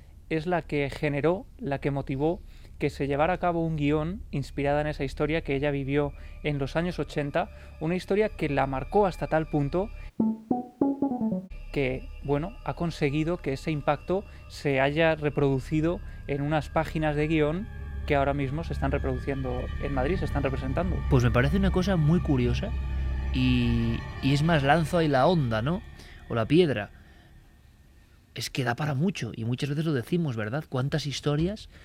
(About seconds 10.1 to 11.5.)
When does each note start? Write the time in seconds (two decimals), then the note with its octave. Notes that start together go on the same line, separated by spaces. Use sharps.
10.20 A3
10.51 B3
10.81 C#4
11.02 C#4
11.11 B3
11.21 A3
11.31 F#3